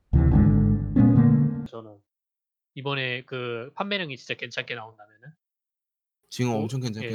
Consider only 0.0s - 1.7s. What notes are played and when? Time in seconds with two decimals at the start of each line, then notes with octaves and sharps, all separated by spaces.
0.13 D2 C3 E3
0.31 G#1 D3 G#3
0.96 A#2 G#3 B3 C#4
1.15 D3 A3 A#3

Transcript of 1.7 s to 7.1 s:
저는 이번에 그 판매량이 진짜 괜찮게 나온다면은 지금 어? 엄청 괜찮게 예.